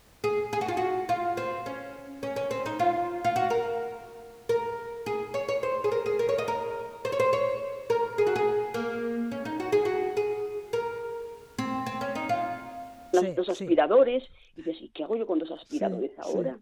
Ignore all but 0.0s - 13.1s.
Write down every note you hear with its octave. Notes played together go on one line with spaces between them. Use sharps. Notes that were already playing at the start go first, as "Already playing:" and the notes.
G#4
G#4
F#4
F4
F#4
F4
C4
C#4
C#4
C#4
C4
D#4
F4
F4
F#4
A#4
A#4
G#4
C#5
C#5
C5
G#4
A#4
G#4
A#4
C#5
D#5
A#4
C5
C#5
C5
C#5
A#4
G#4
F#4
G#4
A#3
C#4
D#4
F#4
G#4
F#4
G#4
A#4
C4
C4
C#4
D#4
F4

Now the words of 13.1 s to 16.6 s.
dos aspiradores. Y dices, ¿y qué hago yo con dos aspiradores ahora?